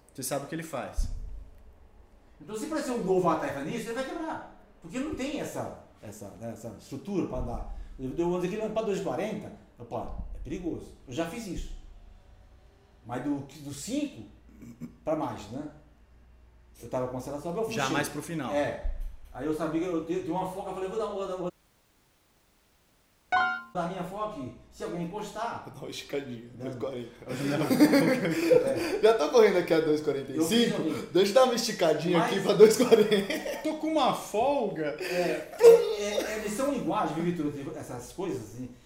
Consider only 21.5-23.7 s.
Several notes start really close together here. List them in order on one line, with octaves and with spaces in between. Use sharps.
F#5 C6 F6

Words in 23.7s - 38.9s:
dar minha foca aqui. Se alguém encostar, Dá uma esticadinha, Não. 2,40. Já tô correndo aqui a Eu fiz 2,45. ali. Deixa eu dar uma esticadinha Mas- aqui pra 2,40. Tô com uma folga. É, é, é, eles são iguais, viu, Vitor? Essas coisas assim.